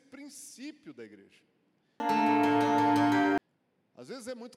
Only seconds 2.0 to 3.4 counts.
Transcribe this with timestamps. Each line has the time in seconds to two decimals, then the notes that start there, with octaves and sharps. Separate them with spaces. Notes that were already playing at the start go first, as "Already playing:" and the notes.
Already playing: A#3 D4
2.09 A3
2.26 A#2
2.43 A#2
2.61 D4
2.78 A#2
2.96 A#2
3.12 G4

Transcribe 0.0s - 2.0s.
princípio da igreja.